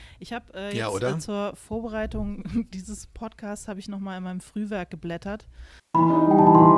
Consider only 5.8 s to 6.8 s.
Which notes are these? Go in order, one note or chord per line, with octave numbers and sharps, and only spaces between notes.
E3 B5
D#4
G3
G5
E3 A5
B5
E3 C6